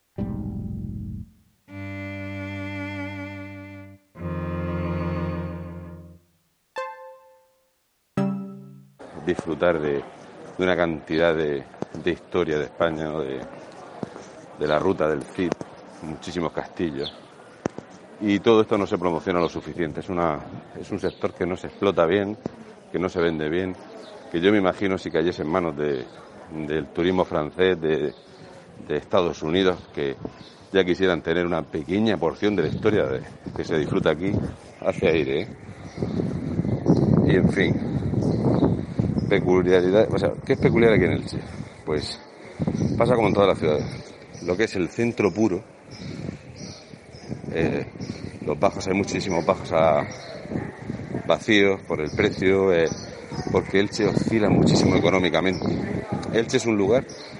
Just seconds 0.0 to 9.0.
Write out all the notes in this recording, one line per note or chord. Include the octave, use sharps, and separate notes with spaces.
F1 B1 G#2 G3
G2 D4
F2 D#3
C5 A5
C#3 G3 E6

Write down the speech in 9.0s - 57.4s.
disfrutar de, de una cantidad de, historia de España o de, de la ruta del Cid, muchísimos castillos. Y todo esto no se promociona lo suficiente. Es, una, es un sector que no se explota bien, que no se vende bien, que yo me imagino si cayese en manos de, del turismo francés, de, de, Estados Unidos, que ya quisieran tener una pequeña porción de la historia de, que se disfruta aquí, hace aire. ¿eh? Y en fin, peculiaridad, o sea, ¿qué es peculiar aquí en Elche? Pues pasa como en todas las ciudades lo que es el centro puro. Eh, los bajos, hay muchísimos bajos a vacíos por el precio, eh, porque Elche oscila muchísimo económicamente. Elche es un lugar